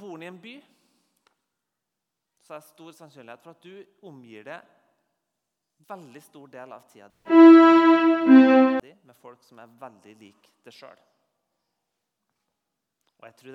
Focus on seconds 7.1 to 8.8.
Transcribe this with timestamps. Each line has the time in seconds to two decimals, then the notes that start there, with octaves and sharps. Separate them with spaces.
7.30 E4
8.28 C4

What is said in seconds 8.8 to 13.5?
di med folk som er veldig lik deg sjøl. Og jeg tror